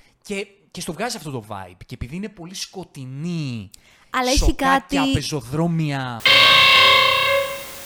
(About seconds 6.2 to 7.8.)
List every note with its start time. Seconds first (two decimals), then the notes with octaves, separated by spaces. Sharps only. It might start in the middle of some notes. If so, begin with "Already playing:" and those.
6.27 C5 C#5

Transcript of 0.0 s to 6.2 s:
και, και στο βγάζει αυτό το vibe. Και επειδή είναι πολύ σκοτεινή, Αλλά έχει σοκάκια, κάτι- πεζοδρόμια.